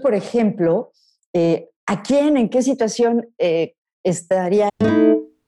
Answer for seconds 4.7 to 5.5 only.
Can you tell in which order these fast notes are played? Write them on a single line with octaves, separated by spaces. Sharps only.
A3 D#4 E4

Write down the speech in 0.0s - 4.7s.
por ejemplo, eh, ¿a quién, en qué situación eh, estaría